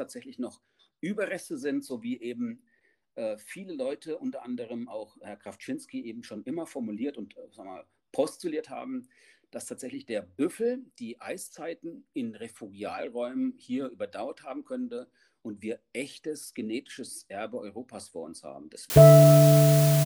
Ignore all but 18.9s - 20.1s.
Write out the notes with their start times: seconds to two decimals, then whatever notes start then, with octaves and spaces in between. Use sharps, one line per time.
18.96 D3 E5